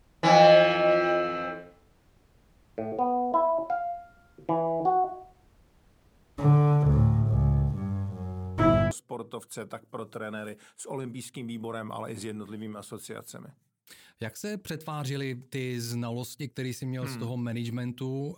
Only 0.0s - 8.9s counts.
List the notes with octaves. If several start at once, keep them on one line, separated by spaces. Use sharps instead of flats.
F2 E3
A2
B3
E4
F5
E3
F#4
D3
D2 A2
C#2
G2
F#2
G1 E4